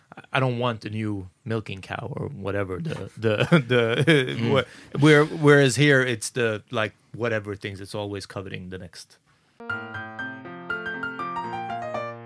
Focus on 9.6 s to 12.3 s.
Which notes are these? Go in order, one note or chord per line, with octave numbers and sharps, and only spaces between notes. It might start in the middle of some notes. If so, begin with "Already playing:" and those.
Already playing: A#3
A2 F6
A2 G6
C3 G6
F3
A3 F6
G6
C3
F6
F3 D6
A#5
A#2
G5
A#2 F5
D#5
A#2 D5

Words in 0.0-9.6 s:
I don't want a new milking cow or whatever the the the where, where whereas here it's the like whatever things it's always coveting the next